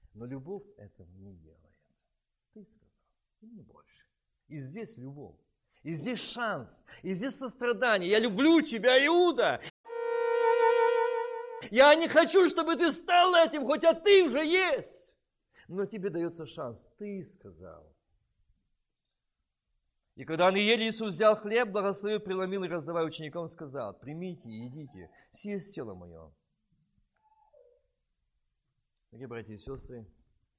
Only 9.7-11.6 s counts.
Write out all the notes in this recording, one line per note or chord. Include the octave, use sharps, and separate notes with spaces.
A#4 B4